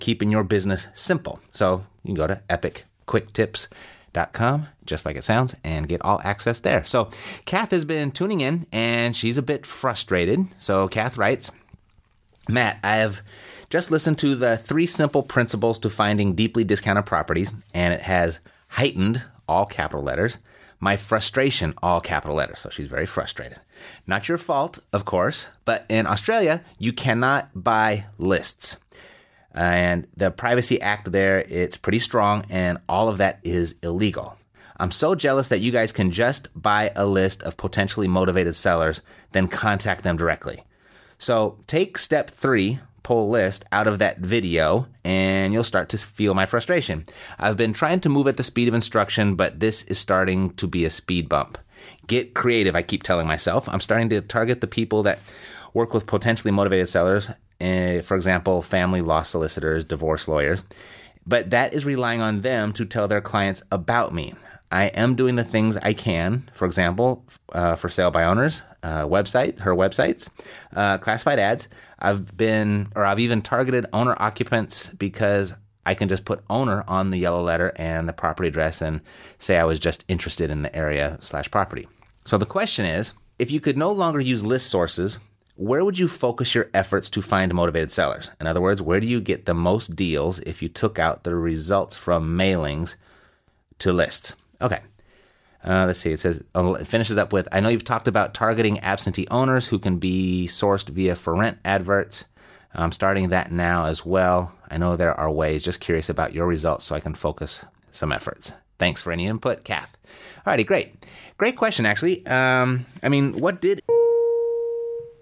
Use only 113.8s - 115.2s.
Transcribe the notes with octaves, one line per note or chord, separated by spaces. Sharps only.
A#4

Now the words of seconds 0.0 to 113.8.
keeping your business simple. So you can go to epicquicktips.com, just like it sounds, and get all access there. So Kath has been tuning in and she's a bit frustrated. So Kath writes, Matt, I have just listened to the three simple principles to finding deeply discounted properties, and it has heightened, all capital letters, my frustration, all capital letters. So she's very frustrated. Not your fault, of course, but in Australia, you cannot buy lists. And the Privacy Act there, it's pretty strong, and all of that is illegal. I'm so jealous that you guys can just buy a list of potentially motivated sellers, then contact them directly. So take step three, pull list out of that video and you'll start to feel my frustration. I've been trying to move at the speed of instruction, but this is starting to be a speed bump. Get creative, I keep telling myself. I'm starting to target the people that work with potentially motivated sellers, uh, for example, family law solicitors, divorce lawyers. But that is relying on them to tell their clients about me. I am doing the things I can. For example, uh, for sale by owners, uh, website, her websites, uh, classified ads. I've been, or I've even targeted owner occupants because I can just put owner on the yellow letter and the property address and say I was just interested in the area slash property. So the question is, if you could no longer use list sources, where would you focus your efforts to find motivated sellers? In other words, where do you get the most deals if you took out the results from mailings to lists? Okay. Uh, let's see. It says oh, it finishes up with I know you've talked about targeting absentee owners who can be sourced via for rent adverts. I'm starting that now as well. I know there are ways. Just curious about your results so I can focus some efforts. Thanks for any input, Kath. Alrighty, great. Great question, actually. Um, I mean, what did